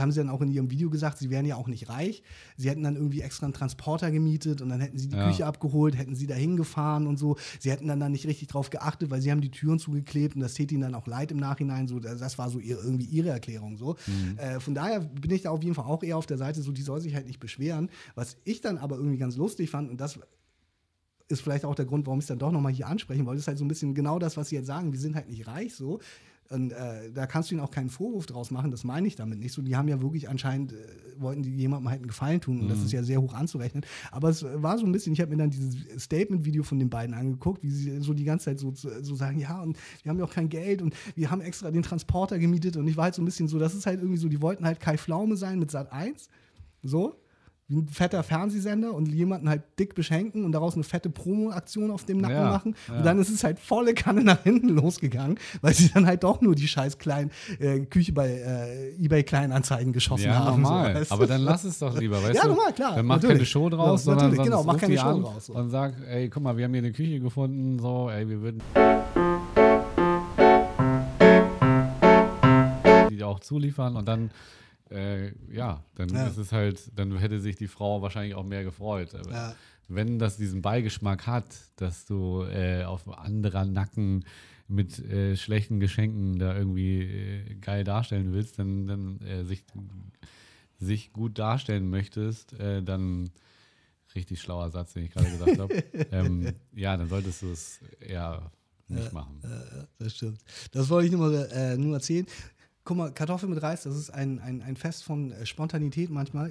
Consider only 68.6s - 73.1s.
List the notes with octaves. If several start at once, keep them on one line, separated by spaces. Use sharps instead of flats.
A3 C#4 F#4 A4
F3
A3 C#4 F#4 A4
F3
A3 C#4 F#4 A4
C3
F#3 A3 C#4 A4
C3
F#3 A3 C#4 A4
C3
F#3 A3 C#4 A4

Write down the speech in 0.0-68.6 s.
haben sie dann auch in ihrem Video gesagt, sie wären ja auch nicht reich. Sie hätten dann irgendwie extra einen Transporter gemietet und dann hätten sie die ja. Küche abgeholt, hätten sie da hingefahren und so. Sie hätten dann, dann nicht richtig drauf geachtet, weil sie haben die Türen zugeklebt und das täte ihnen dann auch leid im Nachhinein. So, das war so ihr, irgendwie ihre Erklärung so. Mhm. Äh, von daher bin ich da auf jeden Fall auch eher auf der Seite, so die soll sich halt nicht beschweren. Was ich dann aber irgendwie ganz lustig fand und das ist vielleicht auch der Grund, warum ich es dann doch nochmal hier ansprechen wollte. Das ist halt so ein bisschen genau das, was Sie jetzt sagen. Wir sind halt nicht reich so. Und äh, da kannst du ihnen auch keinen Vorwurf draus machen, das meine ich damit nicht so. Die haben ja wirklich anscheinend, äh, wollten die jemandem halt einen Gefallen tun und mhm. das ist ja sehr hoch anzurechnen. Aber es war so ein bisschen, ich habe mir dann dieses Statement-Video von den beiden angeguckt, wie sie so die ganze Zeit so, so sagen, ja, und wir haben ja auch kein Geld und wir haben extra den Transporter gemietet und ich war halt so ein bisschen so, das ist halt irgendwie so, die wollten halt Kai Pflaume sein mit Sat 1, so, ein fetter Fernsehsender und jemanden halt dick beschenken und daraus eine fette Promo-Aktion auf dem Nacken ja, machen. Ja. Und dann ist es halt volle Kanne nach hinten losgegangen, weil sie dann halt doch nur die scheiß kleinen äh, Küche bei äh, eBay Kleinanzeigen geschossen ja, haben. Normal. So, weißt du? Aber dann lass es doch lieber, weißt ja, du? Ja, normal, klar. Dann mach natürlich. keine Show draus, ja, sondern genau, mach keine Show draus. So. Und sag, ey, guck mal, wir haben hier eine Küche gefunden, so, ey, wir würden